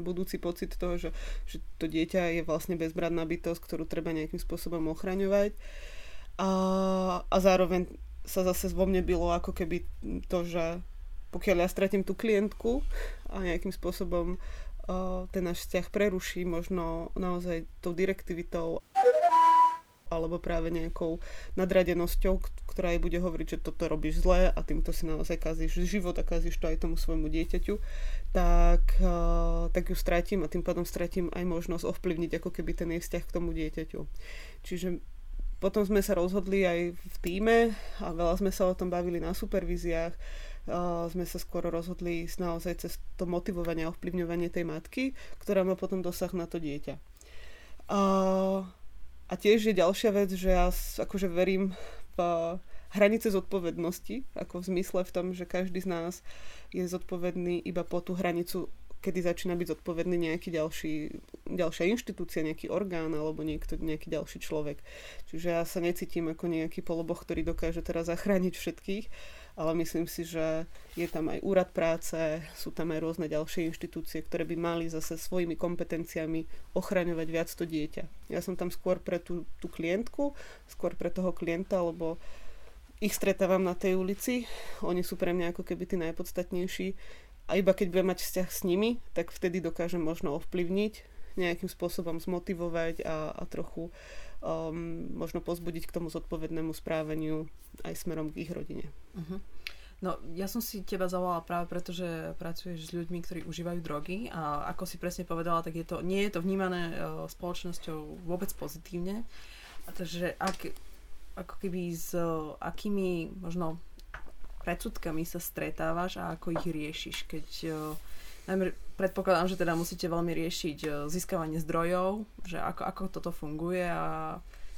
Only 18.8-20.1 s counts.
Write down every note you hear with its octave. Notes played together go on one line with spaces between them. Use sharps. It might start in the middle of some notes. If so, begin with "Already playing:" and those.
G5
B4
D#5
F5
B5